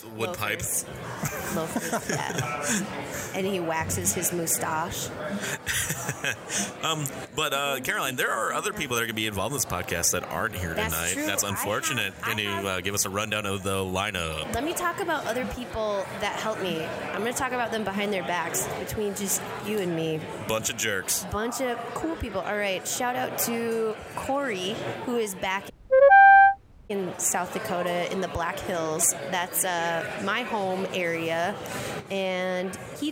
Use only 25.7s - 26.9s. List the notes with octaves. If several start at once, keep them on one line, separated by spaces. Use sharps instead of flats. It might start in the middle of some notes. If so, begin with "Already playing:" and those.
C5
C#5
G5